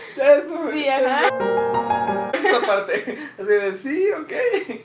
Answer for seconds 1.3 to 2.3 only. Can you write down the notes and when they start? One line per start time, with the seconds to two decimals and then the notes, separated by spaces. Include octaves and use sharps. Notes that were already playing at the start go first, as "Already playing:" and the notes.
Already playing: A#2 C5
1.40 G3 A#4
1.57 G#5
1.73 A#2 A#5
1.90 G#5
2.07 G3 G#5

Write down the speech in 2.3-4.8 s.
es esa parte. Así de, sí, ok.